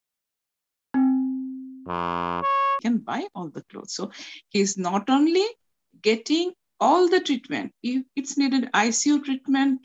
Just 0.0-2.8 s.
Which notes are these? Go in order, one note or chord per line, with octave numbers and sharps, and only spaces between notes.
C4
F2
C#5